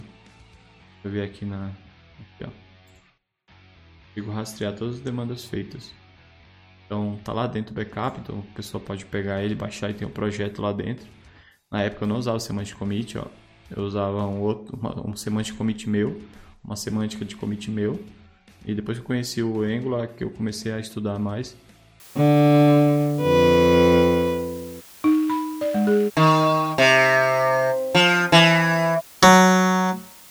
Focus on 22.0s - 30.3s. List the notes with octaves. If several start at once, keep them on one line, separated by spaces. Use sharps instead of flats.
D3
F2 B4
D#4
B5
D5
G#3
G#4
D#3
C3
F3
E3
F#3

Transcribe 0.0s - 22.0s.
Deixa eu ver aqui na. Aqui, ó. Consigo rastrear todas as demandas feitas. Então tá lá dentro o backup, então o pessoal pode pegar ele, baixar e tem um projeto lá dentro. Na época eu não usava o semantic commit, ó. Eu usava um outro, uma, um semantic commit meu, uma semântica de commit meu. E depois que eu conheci o Angular, que eu comecei a estudar mais,